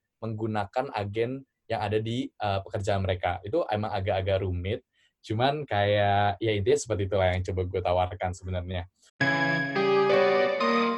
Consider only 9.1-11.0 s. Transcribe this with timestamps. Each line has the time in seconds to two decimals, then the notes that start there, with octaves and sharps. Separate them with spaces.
9.21 C#3 E3 G#6
9.76 G3 G4 G#4
10.09 B3 F#4 B4 C#5 D5
10.60 A#3 F4 D#5 D#6